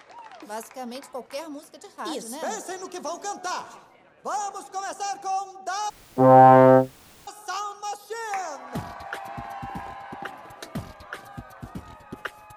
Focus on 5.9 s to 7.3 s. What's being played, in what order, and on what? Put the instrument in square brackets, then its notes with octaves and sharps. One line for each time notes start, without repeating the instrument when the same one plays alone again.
[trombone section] C3 C4